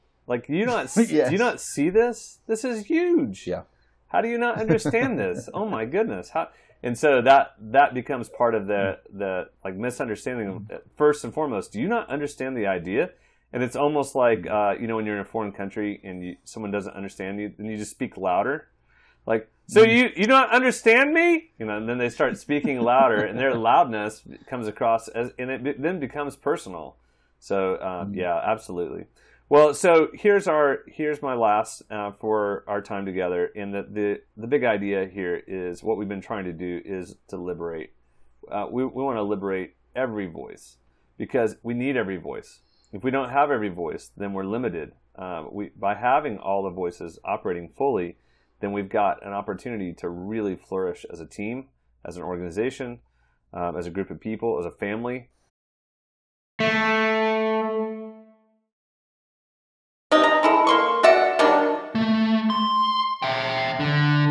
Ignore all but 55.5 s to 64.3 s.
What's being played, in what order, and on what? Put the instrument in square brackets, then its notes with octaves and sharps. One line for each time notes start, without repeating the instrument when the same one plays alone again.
[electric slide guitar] A3
[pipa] C3 D#4
A#5
G#3 E4 A4
A#3 C6 C#6
F#4 D5 E5 F#5
D#3 F#3 G3 D4
[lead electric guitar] A3
C6
E5 G5
D3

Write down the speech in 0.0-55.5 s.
like you not s- Yes. do you not see this this is huge Yeah. how do you not understand this oh my goodness how and so that that becomes part of the the like misunderstanding of mm. first and foremost do you not understand the idea and it's almost like uh, you know when you're in a foreign country and you, someone doesn't understand you then you just speak louder like, so you you don't understand me? You know, and then they start speaking louder, and their loudness comes across as, and it be- then becomes personal. So uh, yeah, absolutely. Well, so here's our here's my last uh, for our time together, and the, the the big idea here is what we've been trying to do is to liberate. Uh, we we want to liberate every voice because we need every voice. If we don't have every voice, then we're limited. Uh, we by having all the voices operating fully, then we've got an opportunity to really flourish as a team, as an organization, um, as a group of people, as a family.